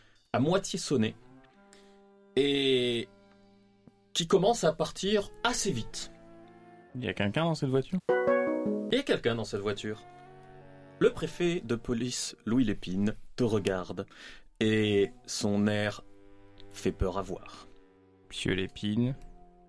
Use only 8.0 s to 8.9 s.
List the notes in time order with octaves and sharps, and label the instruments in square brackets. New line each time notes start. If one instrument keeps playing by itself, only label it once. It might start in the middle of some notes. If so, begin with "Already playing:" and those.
[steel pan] F#4 B4
B3 C#5
D#4
G#3